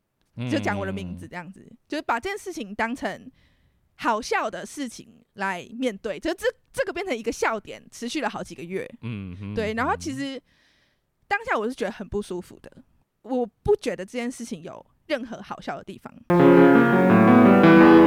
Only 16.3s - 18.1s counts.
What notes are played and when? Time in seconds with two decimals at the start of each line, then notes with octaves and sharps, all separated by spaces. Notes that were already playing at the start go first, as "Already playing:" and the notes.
Already playing: F3
16.39 C#3
16.57 C#3
16.75 A#3
16.93 F#3
17.10 A2
17.27 B3
17.45 G3
17.63 E3
17.80 E2